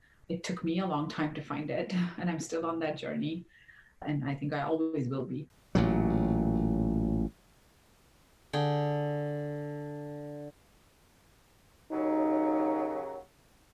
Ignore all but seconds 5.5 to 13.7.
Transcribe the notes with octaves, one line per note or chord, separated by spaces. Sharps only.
A1 A#2 F#3
D3 G#4 G5
D#2 C#3 F#3 D#4